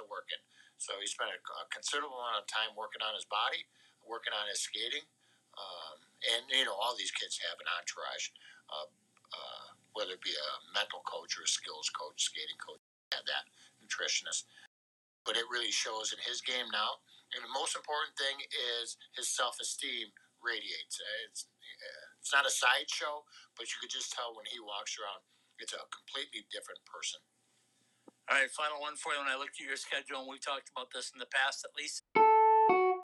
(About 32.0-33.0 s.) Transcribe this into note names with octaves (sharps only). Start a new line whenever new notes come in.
A4
F#4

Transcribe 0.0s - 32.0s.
the work in, so he spent a, a considerable amount of time working on his body, working on his skating, um, and you know all these kids have an entourage, uh, uh, whether it be a mental coach or a skills coach, skating coach, have that nutritionist. But it really shows in his game now. And the most important thing is his self esteem radiates. It's uh, it's not a sideshow, but you could just tell when he walks around, it's a completely different person. All right, final one for you. When I looked at your schedule, and we talked about this in the past, at least